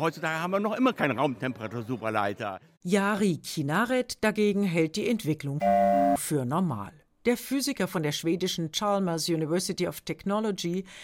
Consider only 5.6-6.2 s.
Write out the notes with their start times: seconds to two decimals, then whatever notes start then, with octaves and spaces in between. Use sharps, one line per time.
5.61 G3 D5 F5
5.77 G3
5.93 C#4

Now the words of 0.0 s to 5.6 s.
heutzutage haben wir noch immer keinen Raumtemperatur-Superleiter. Jari Kinaret dagegen hält die Entwicklung